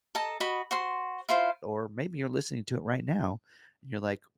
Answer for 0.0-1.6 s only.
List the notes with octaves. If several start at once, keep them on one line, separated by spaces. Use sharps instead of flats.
A4 D#5 A5 A#5
F#4 D#5 B5
F#4 C5 C6
E4 F4 C5 F5